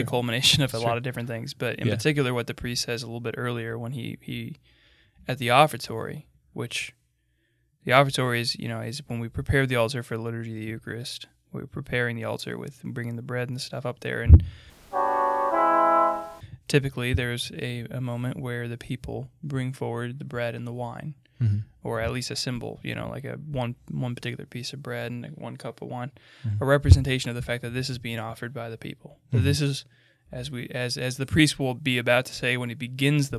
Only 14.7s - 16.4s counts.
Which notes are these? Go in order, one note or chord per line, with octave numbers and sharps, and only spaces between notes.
B3 D4 F#4 G4 C#5
G#3 C4 E4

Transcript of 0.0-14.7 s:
the culmination of a Sure. lot of different things. But in Yeah. particular, what the priest says a little bit earlier when he he at the offertory, which the offertory is you know is when we prepare the altar for the liturgy of the Eucharist. We're preparing the altar with bringing the bread and stuff up there, and